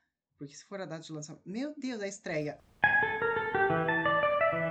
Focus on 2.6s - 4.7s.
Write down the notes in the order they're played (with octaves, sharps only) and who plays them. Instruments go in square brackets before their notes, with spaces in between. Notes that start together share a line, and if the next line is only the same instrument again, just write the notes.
[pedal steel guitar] G#5
A4
A#4
A4
G4
E3
A5
D5
D5
E5
E3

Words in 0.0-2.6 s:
Porque se for a data de lançamento. Meu Deus, a estreia.